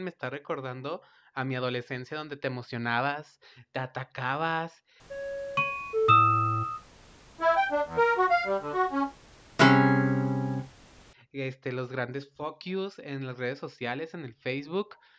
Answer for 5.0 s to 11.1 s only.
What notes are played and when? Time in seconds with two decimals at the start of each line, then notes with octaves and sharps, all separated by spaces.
5.10 C#5
5.57 C#6 D#7
5.93 A4
6.08 A2 D#6 E6 E7
7.41 E4
7.56 G5
7.72 D4
7.85 E2
7.97 A#4
8.17 F#4
8.30 F5
8.45 G3
8.61 D3
8.73 F#4
8.92 C#4
9.59 C3 G3 C#4 G#4